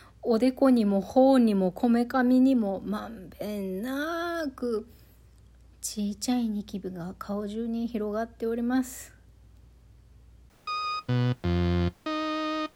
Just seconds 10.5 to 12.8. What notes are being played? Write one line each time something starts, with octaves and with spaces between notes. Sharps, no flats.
D#6
B2
F2
D#4